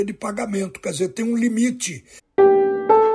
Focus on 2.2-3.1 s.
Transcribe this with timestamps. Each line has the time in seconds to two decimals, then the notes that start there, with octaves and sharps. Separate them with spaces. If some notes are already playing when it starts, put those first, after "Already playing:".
2.38 G4
2.89 A4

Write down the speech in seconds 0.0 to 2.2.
de pagamento, quer dizer, tem um limite.